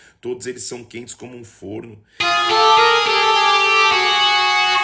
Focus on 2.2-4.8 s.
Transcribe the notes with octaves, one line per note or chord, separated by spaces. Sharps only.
F4 G#4
G4 A4
G#4 A#4
G4 A4
G#4
A4
G#4
A4
F#4 G#4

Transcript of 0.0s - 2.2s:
todos eles são quentes como um forno.